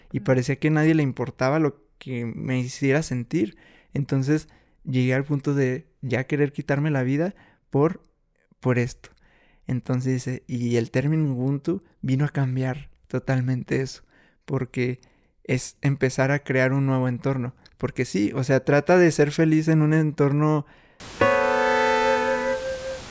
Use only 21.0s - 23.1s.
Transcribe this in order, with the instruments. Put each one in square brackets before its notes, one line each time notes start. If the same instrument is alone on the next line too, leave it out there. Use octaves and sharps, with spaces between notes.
[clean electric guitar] B3 [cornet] A4 [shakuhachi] C5 [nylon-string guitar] C#5